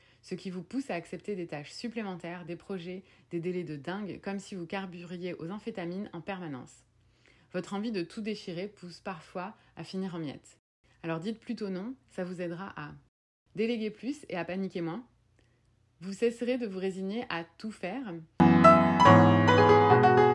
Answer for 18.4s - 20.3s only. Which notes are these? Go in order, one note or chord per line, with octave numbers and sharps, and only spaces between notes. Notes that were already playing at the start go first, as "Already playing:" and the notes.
Already playing: F#2 E3 B3
E5 E6
B5
G#2 E3 B3 C#5 C#6
B4 B5
G#4 G#5
G#4
B2 G#3 B3 F#4
F#4
G#4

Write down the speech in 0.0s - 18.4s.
Ce qui vous pousse à accepter des tâches supplémentaires, des projets, des délais de dingue, comme si vous carburiez aux amphétamines en permanence. Votre envie de tout déchirer pousse parfois à finir en miettes. Alors dites plutôt non, ça vous aidera à déléguer plus et à paniquer moins. Vous cesserez de vous résigner à tout faire